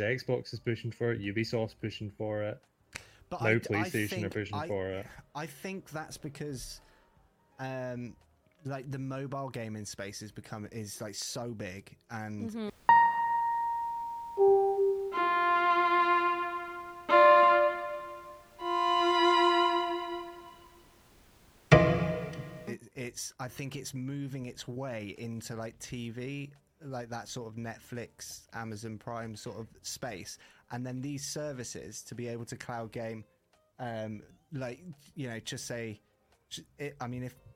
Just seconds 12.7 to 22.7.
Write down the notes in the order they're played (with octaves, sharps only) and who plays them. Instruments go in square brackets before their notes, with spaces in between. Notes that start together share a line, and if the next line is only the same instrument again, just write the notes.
[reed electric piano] A#5
[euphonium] G4
[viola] F4
F4 D5
[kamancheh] F4 B5
[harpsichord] F2 E3 F4 D#5 F5 D6